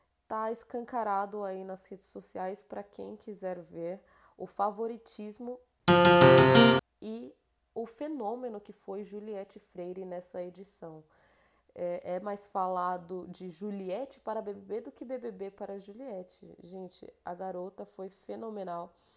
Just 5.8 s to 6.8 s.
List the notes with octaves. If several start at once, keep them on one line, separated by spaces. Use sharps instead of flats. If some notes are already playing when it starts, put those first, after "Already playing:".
F3
F3
C3
C3
A#3